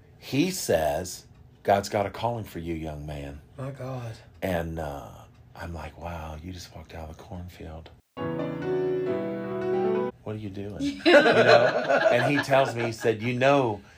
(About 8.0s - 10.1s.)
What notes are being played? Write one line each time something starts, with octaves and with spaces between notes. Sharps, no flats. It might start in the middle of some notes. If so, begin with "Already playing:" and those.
E2 C#3 E3 B3 C#4 C#5
D4 D5
F#4
B2 G3 B3 E4
F#4
E4
F#4
G3 G4
A3 A4
B3 B4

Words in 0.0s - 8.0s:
he says, God's got a calling for you, young man. My God. And uh, I'm like, wow, you just walked out of the cornfield.